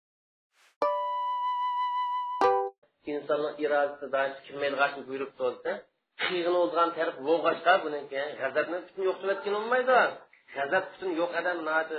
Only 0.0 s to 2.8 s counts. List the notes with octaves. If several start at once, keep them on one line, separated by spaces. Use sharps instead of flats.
D5 B5
G4 B4